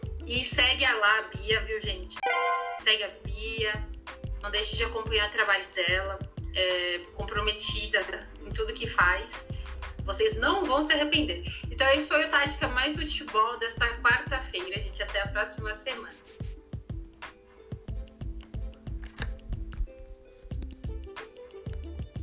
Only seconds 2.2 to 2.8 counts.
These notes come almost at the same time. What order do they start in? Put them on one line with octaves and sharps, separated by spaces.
G5 B4 F5 C6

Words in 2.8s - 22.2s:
Segue a Bia. Não deixe de acompanhar o trabalho dela. É comprometida em tudo que faz. Vocês não vão se arrepender. Então, esse foi o Tática Mais Futebol desta quarta-feira, gente. Até a próxima semana.